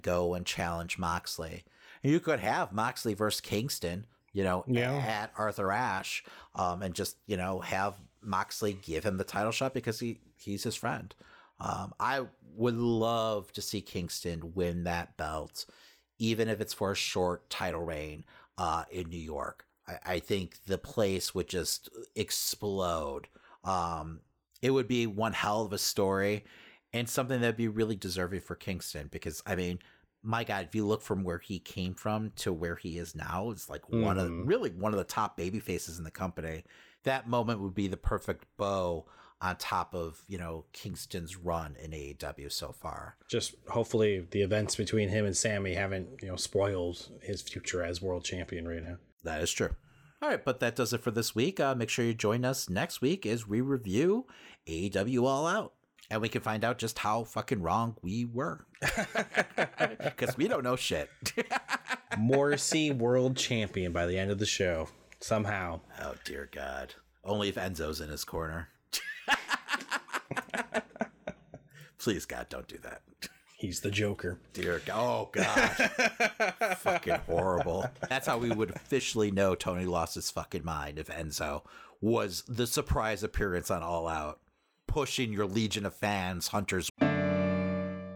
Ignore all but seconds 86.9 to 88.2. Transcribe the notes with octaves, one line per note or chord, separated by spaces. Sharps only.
F#2 D3 A3 D4 D5